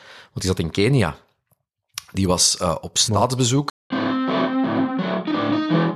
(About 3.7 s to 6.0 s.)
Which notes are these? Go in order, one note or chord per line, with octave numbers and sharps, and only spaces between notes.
A2 C4
F#3 A3
A2
F#3 A3
D#4
A2 D4
D#4
E3 G#3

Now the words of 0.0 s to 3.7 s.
Want die zat in Kenia. Die was eh, op staatsbezoek.